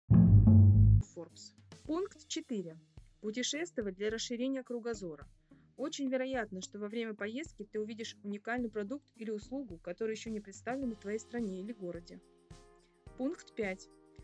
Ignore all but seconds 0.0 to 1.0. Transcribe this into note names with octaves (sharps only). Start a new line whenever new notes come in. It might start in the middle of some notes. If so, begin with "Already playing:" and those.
A#2 F3 F#3 A3
G#1 G2
G2 A3
G#1